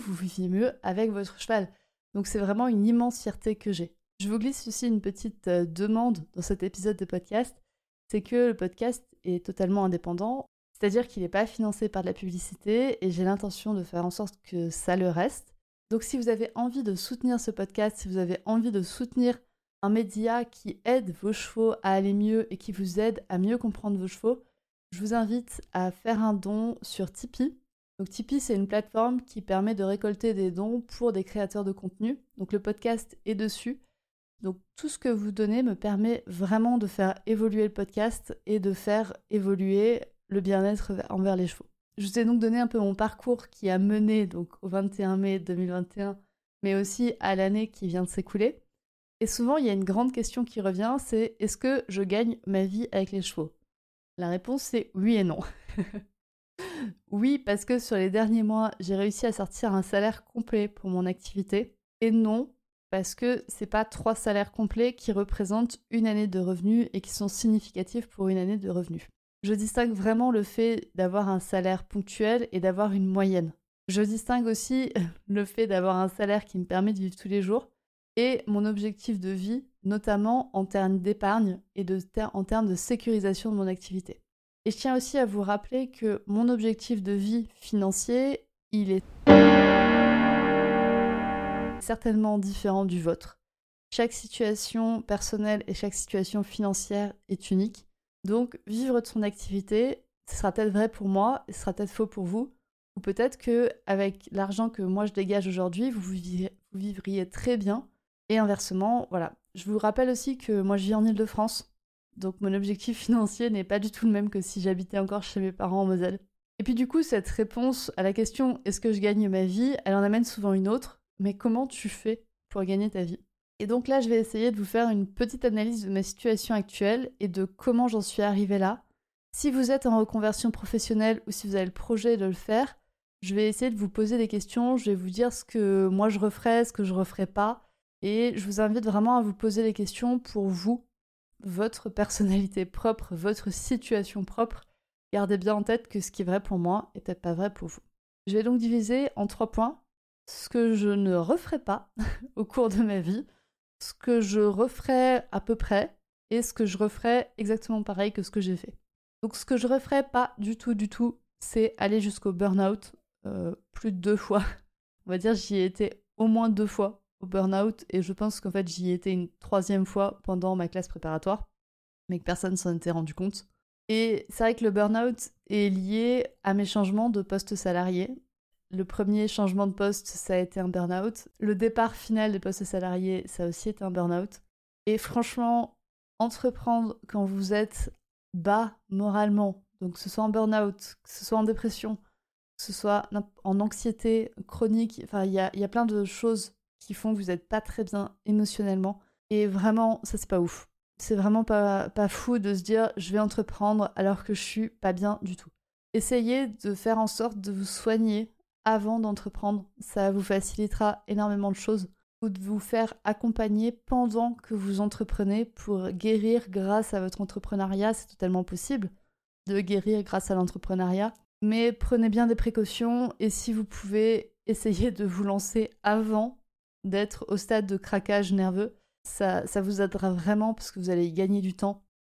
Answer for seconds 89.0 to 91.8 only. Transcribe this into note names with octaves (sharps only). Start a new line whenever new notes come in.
D#2 G3 A#3 C#4 D4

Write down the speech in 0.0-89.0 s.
vous viviez mieux avec votre cheval. Donc c'est vraiment une immense fierté que j'ai. Je vous glisse aussi une petite euh, demande dans cet épisode de podcast, c'est que le podcast est totalement indépendant, c'est-à-dire qu'il n'est pas financé par de la publicité et j'ai l'intention de faire en sorte que ça le reste. Donc si vous avez envie de soutenir ce podcast, si vous avez envie de soutenir un média qui aide vos chevaux à aller mieux et qui vous aide à mieux comprendre vos chevaux, je vous invite à faire un don sur Tipeee. Donc Tipeee, c'est une plateforme qui permet de récolter des dons pour des créateurs de contenu. Donc le podcast est dessus. Donc tout ce que vous donnez me permet vraiment de faire évoluer le podcast et de faire évoluer le bien-être envers les chevaux. Je vous ai donc donné un peu mon parcours qui a mené donc au 21 mai 2021, mais aussi à l'année qui vient de s'écouler. Et souvent, il y a une grande question qui revient, c'est est-ce que je gagne ma vie avec les chevaux? La réponse c'est oui et non. oui, parce que sur les derniers mois, j'ai réussi à sortir un salaire complet pour mon activité. Et non, parce que c'est pas trois salaires complets qui représentent une année de revenus et qui sont significatifs pour une année de revenus. Je distingue vraiment le fait d'avoir un salaire ponctuel et d'avoir une moyenne. Je distingue aussi le fait d'avoir un salaire qui me permet de vivre tous les jours et mon objectif de vie, notamment en termes d'épargne et en termes de sécurisation de mon activité. Et je tiens aussi à vous rappeler que mon objectif de vie financier, il est